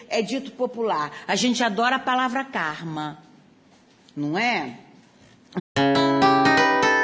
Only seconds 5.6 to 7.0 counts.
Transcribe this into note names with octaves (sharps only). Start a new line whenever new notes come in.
C#3
E4
G4
D#4
B4
A4